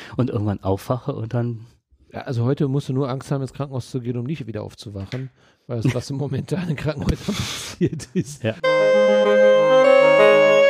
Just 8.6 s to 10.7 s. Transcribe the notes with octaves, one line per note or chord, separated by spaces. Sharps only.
D#3 C5
G#3
G#3
G#3
G#3 C5
G#3
D#3
C4
C4 C#5
D#3
G#3
D#3
G#3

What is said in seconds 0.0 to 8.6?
und irgendwann aufwache und dann also heute musst du nur Angst haben, ins Krankenhaus zu gehen, um nicht wieder aufzuwachen, weil das, was im Moment da in Krankenhäusern passiert ist, Ja.